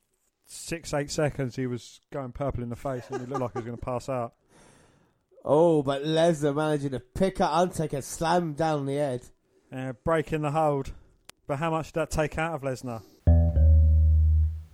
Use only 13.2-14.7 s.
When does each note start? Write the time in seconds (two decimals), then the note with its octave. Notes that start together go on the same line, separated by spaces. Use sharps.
13.27 E2
13.56 D#2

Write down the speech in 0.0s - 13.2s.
six, eight seconds, he was going purple in the face, and he looked like he was going to pass out. Oh, but Lesnar managing to pick up Undertaker, slam down the head. Uh, breaking the hold. But how much did that take out of Lesnar?